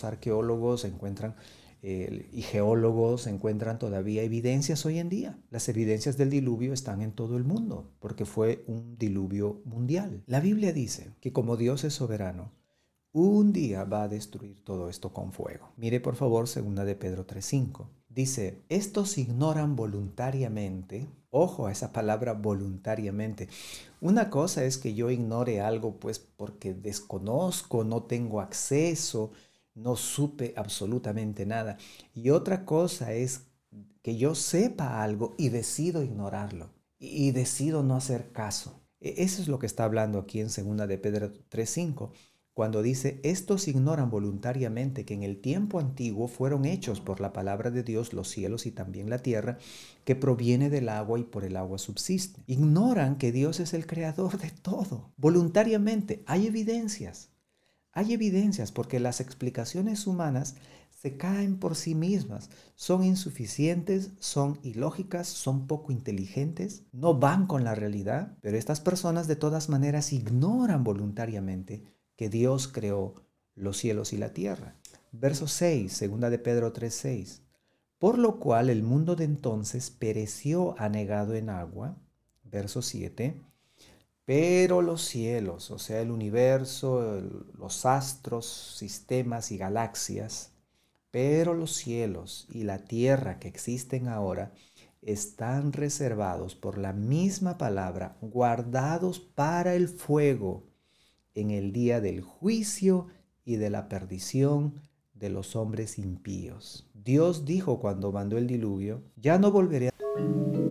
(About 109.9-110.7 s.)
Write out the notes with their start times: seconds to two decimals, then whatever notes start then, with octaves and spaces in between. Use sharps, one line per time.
110.00 G#4 E5 C#6
110.15 C#3 E3 F#3 G3 D4 D#4
110.37 D5
110.54 A#3 C#4 D#4 E4 A4 B4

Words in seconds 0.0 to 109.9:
arqueólogos encuentran y geólogos encuentran todavía evidencias hoy en día. Las evidencias del diluvio están en todo el mundo, porque fue un diluvio mundial. La Biblia dice que como Dios es soberano, un día va a destruir todo esto con fuego. Mire por favor segunda de Pedro 3.5. Dice, estos ignoran voluntariamente, ojo a esa palabra voluntariamente. Una cosa es que yo ignore algo pues porque desconozco, no tengo acceso, no supe absolutamente nada. Y otra cosa es que yo sepa algo y decido ignorarlo y decido no hacer caso. E, eso es lo que está hablando aquí en 2 de Pedro 3.5, cuando dice, estos ignoran voluntariamente que en el tiempo antiguo fueron hechos por la palabra de Dios los cielos y también la tierra, que proviene del agua y por el agua subsiste. Ignoran que Dios es el creador de todo. Voluntariamente hay evidencias. Hay evidencias porque las explicaciones humanas se caen por sí mismas, son insuficientes, son ilógicas, son poco inteligentes, no van con la realidad, pero estas personas de todas maneras ignoran voluntariamente que Dios creó los cielos y la tierra. Verso 6, segunda de Pedro 3:6. Por lo cual el mundo de entonces pereció anegado en agua. Verso 7 pero los cielos, o sea, el universo, los astros, sistemas y galaxias, pero los cielos y la tierra que existen ahora están reservados por la misma palabra, guardados para el fuego en el día del juicio y de la perdición de los hombres impíos. Dios dijo cuando mandó el diluvio, ya no volveré